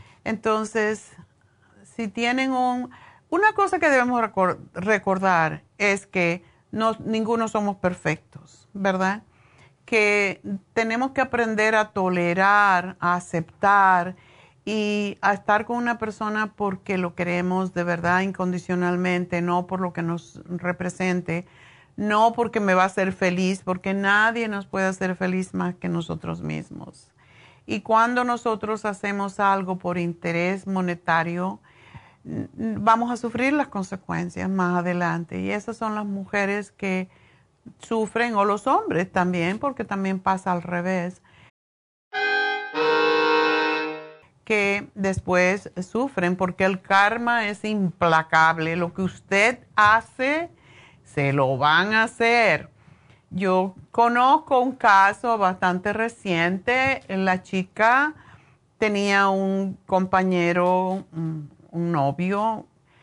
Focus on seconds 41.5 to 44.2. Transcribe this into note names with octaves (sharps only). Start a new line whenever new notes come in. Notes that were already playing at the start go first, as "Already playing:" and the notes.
G#4 G5 G#5
D#3 G#4 A#4 B4 E6